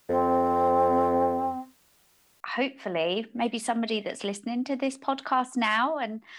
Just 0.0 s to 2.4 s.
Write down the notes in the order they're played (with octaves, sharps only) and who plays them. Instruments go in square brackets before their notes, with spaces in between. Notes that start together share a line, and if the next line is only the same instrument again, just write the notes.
[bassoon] F2 [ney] C4